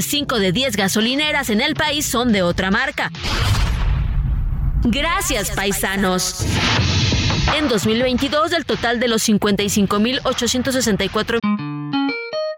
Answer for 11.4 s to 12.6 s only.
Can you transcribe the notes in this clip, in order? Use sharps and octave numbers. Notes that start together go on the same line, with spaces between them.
G#3
D3
C#4
A#4
D#5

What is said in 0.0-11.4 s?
5 de 10 gasolineras en el país son de otra marca. Gracias, paisanos. En 2022, del total de los 55.864